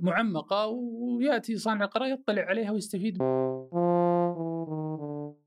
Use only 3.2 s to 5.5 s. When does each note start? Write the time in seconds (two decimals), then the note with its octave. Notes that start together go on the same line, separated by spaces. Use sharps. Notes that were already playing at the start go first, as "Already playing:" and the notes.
Already playing: C3
3.74 F3
4.36 E3
4.67 D#3
4.98 D3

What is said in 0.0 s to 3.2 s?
معمقة ويأتي صانع القرار يطلع عليها ويستفيد